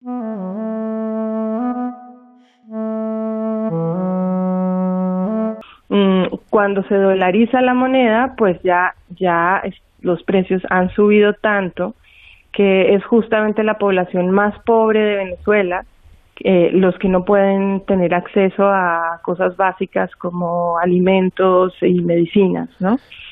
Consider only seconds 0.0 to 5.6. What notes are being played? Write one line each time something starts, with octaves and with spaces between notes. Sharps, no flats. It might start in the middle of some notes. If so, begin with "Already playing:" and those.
B3
A3
F#3
A3
B3
B3
A3
E3
F#3
A3